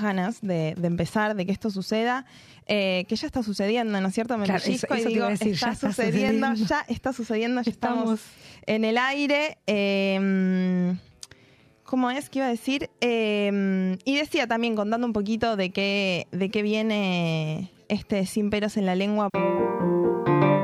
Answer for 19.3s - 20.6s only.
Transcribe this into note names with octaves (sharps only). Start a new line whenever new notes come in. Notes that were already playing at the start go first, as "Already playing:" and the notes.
F3 G3
A#3 G4
F3
A#3 G4
D3 F3
G3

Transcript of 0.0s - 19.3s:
ganas de, de empezar, de que esto suceda. eh, que ya está sucediendo, ¿no es cierto? Me Claro, eso- eso y digo, decir, está, ya está sucediendo, sucediendo. ya está sucediendo, ya estamos, Estamos. en el aire. eh, ¿Cómo es que iba a decir? Eh, y decía también, contando un poquito de qué, de qué viene este Sin Peros en la Lengua